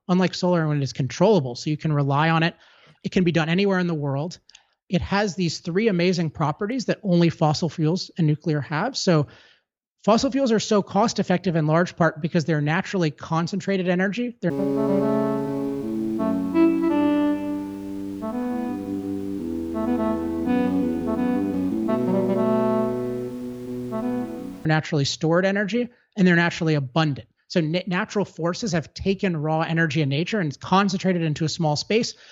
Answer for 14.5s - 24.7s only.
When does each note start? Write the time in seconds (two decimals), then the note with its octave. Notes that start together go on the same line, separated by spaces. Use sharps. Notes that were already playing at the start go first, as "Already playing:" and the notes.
Already playing: C#3
14.58 G3
14.76 A3
14.88 G3
15.01 A3
15.47 C#3
15.82 A2
16.19 F#2 A3
16.54 F#2 E4
16.82 E4
16.89 G2 D4
18.22 A3
18.32 B3
18.49 A2
18.68 G2
18.86 G2
19.03 G2
19.39 E2
19.74 A3
19.86 B3
19.98 A3
20.46 F#2 B3
20.64 F#2
20.82 E2
21.00 E2
21.07 A3
21.17 F#2 B3
21.34 G2
21.53 F#2
21.70 A2
21.88 B2 A3
22.07 F#3
22.12 G3
22.28 G3
22.36 A3
23.30 B2
23.67 B2
23.91 A3
24.02 B2 B3
24.20 A2
24.37 F#2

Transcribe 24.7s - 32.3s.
naturally stored energy, and they're naturally abundant. So natural forces have taken raw energy in nature and concentrated into a small space,